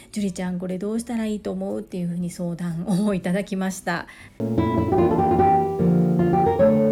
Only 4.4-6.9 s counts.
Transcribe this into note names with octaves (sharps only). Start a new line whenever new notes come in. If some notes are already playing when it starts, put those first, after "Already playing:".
Already playing: A#2 A3 C#4
E4
E4
G4
E3 A#3 D4 F4
A4
G4
F4
G4
D3 F3 A#3
F4
G4
A#4
D3 A3 D4 C#5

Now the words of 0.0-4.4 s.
「樹里ちゃんこれどうしたらいいと思う?」っていうふうに相談をいただきました。